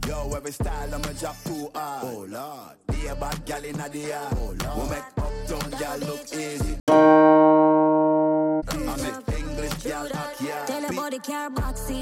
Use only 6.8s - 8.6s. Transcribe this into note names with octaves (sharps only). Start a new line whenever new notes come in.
D#3 G5